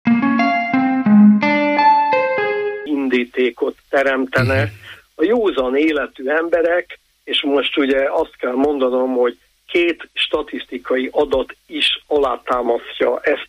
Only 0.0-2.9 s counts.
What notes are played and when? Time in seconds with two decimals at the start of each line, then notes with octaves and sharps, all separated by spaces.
0.07 A#3
0.22 C#4
0.39 F5
0.74 C4
1.06 G#3
1.43 D4
1.78 A5
2.13 C5
2.38 G#4